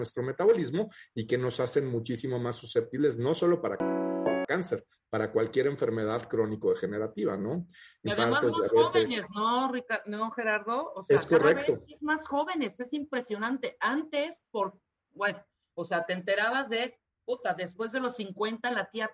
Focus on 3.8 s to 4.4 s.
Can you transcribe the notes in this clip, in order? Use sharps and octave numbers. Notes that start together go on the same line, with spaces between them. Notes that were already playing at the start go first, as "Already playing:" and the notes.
Already playing: F#3 C#4 E4 B4
F#3 C#4 C#5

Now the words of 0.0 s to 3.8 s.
nuestro metabolismo y que nos hacen muchísimo más susceptibles, no solo para